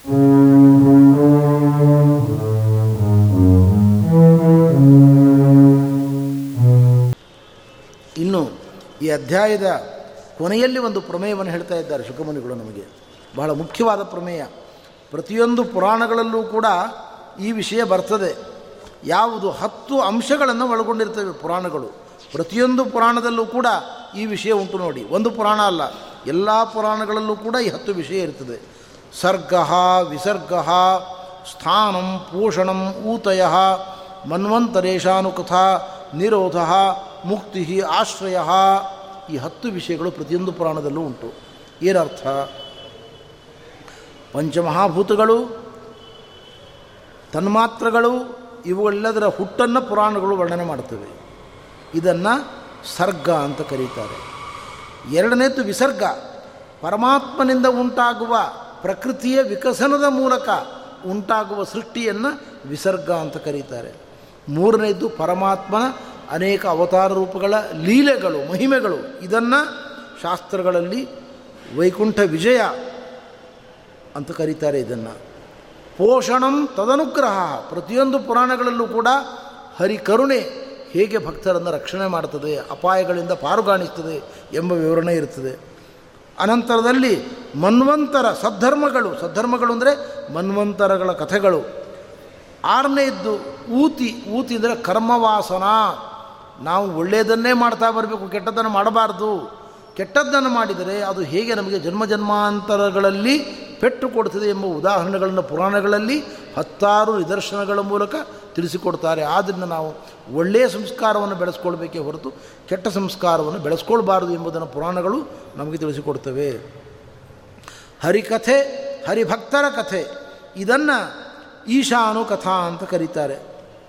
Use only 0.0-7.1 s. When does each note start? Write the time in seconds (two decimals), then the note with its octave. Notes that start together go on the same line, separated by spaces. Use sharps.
0.10 C#3
0.81 C#3
1.18 D3
2.25 A2
2.97 G#2
3.33 F#2
3.69 G#2
4.05 E3
4.41 E3
4.77 C#3
6.57 B2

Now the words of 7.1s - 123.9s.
ಇನ್ನು ಈ ಅಧ್ಯಾಯದ ಕೊನೆಯಲ್ಲಿ ಒಂದು ಪ್ರಮೇಯವನ್ನು ಹೇಳ್ತಾ ಇದ್ದಾರೆ ಶುಕಮುನಿಗಳು ನಮಗೆ. ಬಹಳ ಮುಖ್ಯವಾದ ಪ್ರಮೇಯ. ಪ್ರತಿಯೊಂದು ಪುರಾಣಗಳಲ್ಲೂ ಕೂಡ ಈ ವಿಷಯ ಬರ್ತದೆ. ಯಾವುದು ಹತ್ತು ಅಂಶಗಳನ್ನು ಒಳಗೊಂಡಿರ್ತವೆ ಪುರಾಣಗಳು. ಪ್ರತಿಯೊಂದು ಪುರಾಣದಲ್ಲೂ ಕೂಡ ಈ ವಿಷಯ ಉಂಟು ನೋಡಿ. ಒಂದು ಪುರಾಣ ಅಲ್ಲ, ಎಲ್ಲ ಪುರಾಣಗಳಲ್ಲೂ ಕೂಡ ಈ ಹತ್ತು ವಿಷಯ ಇರ್ತದೆ. ಸರ್ಗ, ವಿಸರ್ಗ, ಸ್ಥಾನಂ, ಪೋಷಣಂ, ಊತಯ, ಮನ್ವಂತರೇಶಾನುಕಥ, ನಿರೋಧ, ಮುಕ್ತಿ, ಆಶ್ರಯ ಈ ಹತ್ತು ವಿಷಯಗಳು ಪ್ರತಿಯೊಂದು ಪುರಾಣದಲ್ಲೂ ಉಂಟು. ಏನರ್ಥ? ಪಂಚಮಹಾಭೂತಗಳು, ತನ್ಮಾತ್ರಗಳು ಇವುಗಳೆಲ್ಲದರ ಹುಟ್ಟನ್ನು ಪುರಾಣಗಳು ವರ್ಣನೆ ಮಾಡ್ತವೆ ಇದನ್ನು ಸರ್ಗ ಅಂತ ಕರೀತಾರೆ. ಎರಡನೇದು ವಿಸರ್ಗ. ಪರಮಾತ್ಮನಿಂದ ಉಂಟಾಗುವ ಪ್ರಕೃತಿಯ ವಿಕಸನದ ಮೂಲಕ ಉಂಟಾಗುವ ಸೃಷ್ಟಿಯನ್ನು ವಿಸರ್ಗ ಅಂತ ಕರೀತಾರೆ. ಮೂರನೇದು ಪರಮಾತ್ಮನ ಅನೇಕ ಅವತಾರ ರೂಪಗಳ ಲೀಲೆಗಳು, ಮಹಿಮೆಗಳು. ಇದನ್ನು ಶಾಸ್ತ್ರಗಳಲ್ಲಿ ವೈಕುಂಠ ವಿಜಯ ಅಂತ ಕರೀತಾರೆ ಇದನ್ನು. ಪೋಷಣಂ ತದನುಗ್ರಹ. ಪ್ರತಿಯೊಂದು ಪುರಾಣಗಳಲ್ಲೂ ಕೂಡ ಹರಿಕರುಣೆ ಹೇಗೆ ಭಕ್ತರನ್ನು ರಕ್ಷಣೆ ಮಾಡ್ತದೆ, ಅಪಾಯಗಳಿಂದ ಪಾರುಗಾಣಿಸ್ತದೆ ಎಂಬ ವಿವರಣೆ ಇರುತ್ತದೆ. ಅನಂತರದಲ್ಲಿ ಮನ್ವಂತರ ಸದ್ಧರ್ಮಗಳು ಸದ್ಧರ್ಮಗಳು ಅಂದರೆ ಮನ್ವಂತರಗಳ ಕಥೆಗಳು. ಆರನೇದ್ದು ಊತಿ ಊತಿ ಅಂದರೆ ಕರ್ಮವಾಸನ. ನಾವು ಒಳ್ಳೆಯದನ್ನೇ ಮಾಡ್ತಾ ಬರಬೇಕು, ಕೆಟ್ಟದ್ದನ್ನು ಮಾಡಬಾರ್ದು. ಕೆಟ್ಟದ್ದನ್ನು ಮಾಡಿದರೆ ಅದು ಹೇಗೆ ನಮಗೆ ಜನ್ಮ ಜನ್ಮಾಂತರಗಳಲ್ಲಿ ಪೆಟ್ಟು ಕೊಡ್ತದೆ ಎಂಬ ಉದಾಹರಣೆಗಳನ್ನು ಪುರಾಣಗಳಲ್ಲಿ ಹತ್ತಾರು ನಿದರ್ಶನಗಳ ಮೂಲಕ ತಿಳಿಸಿಕೊಡ್ತಾರೆ. ಆದ್ದರಿಂದ ನಾವು ಒಳ್ಳೆಯ ಸಂಸ್ಕಾರವನ್ನು ಬೆಳೆಸ್ಕೊಳ್ಬೇಕೇ ಹೊರತು ಕೆಟ್ಟ ಸಂಸ್ಕಾರವನ್ನು ಬೆಳೆಸ್ಕೊಳ್ಬಾರದು ಎಂಬುದನ್ನು ಪುರಾಣಗಳು ನಮಗೆ ತಿಳಿಸಿಕೊಡ್ತವೆ. ಹರಿಕಥೆ, ಹರಿಭಕ್ತರ ಕಥೆ, ಇದನ್ನು ಈಶಾನು ಕಥಾ ಅಂತ ಕರೀತಾರೆ.